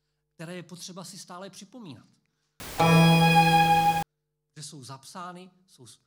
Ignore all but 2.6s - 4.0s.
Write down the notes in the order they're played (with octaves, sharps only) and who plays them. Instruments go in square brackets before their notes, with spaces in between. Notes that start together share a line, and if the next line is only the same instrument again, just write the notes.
[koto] E3 [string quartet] G#5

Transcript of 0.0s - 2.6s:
které je potřeba si stále připomínat.